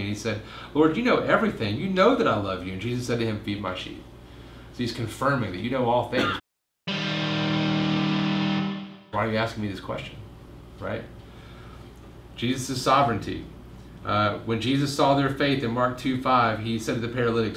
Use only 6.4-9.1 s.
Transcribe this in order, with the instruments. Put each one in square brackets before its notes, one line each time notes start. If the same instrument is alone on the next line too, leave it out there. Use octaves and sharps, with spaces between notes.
[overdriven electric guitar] D#3 G3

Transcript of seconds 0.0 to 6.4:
And he said, Lord, you know everything. You know that I love you. And Jesus said to him, Feed my sheep. So he's confirming that you know all things.